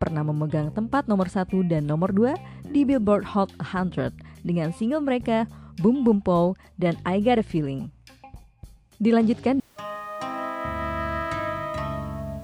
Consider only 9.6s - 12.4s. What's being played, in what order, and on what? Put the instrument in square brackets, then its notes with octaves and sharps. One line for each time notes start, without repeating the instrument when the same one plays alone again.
[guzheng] G#3 [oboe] D#5
[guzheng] C4 [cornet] E4
[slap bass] D2 G2 A#2
[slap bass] G1 A#2 [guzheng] D#4
[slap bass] C#2 F#2 [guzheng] A3 E5